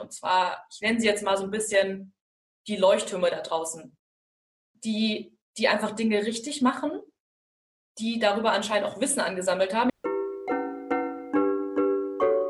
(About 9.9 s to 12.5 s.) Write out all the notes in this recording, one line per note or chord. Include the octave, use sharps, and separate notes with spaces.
E4 G4 B4
C#4 E4 B4 F#5
C#4 E4 B4 F#5
D4 G4 B4
D4 G4 B4
F#4 A4 C#5 F#5 C#6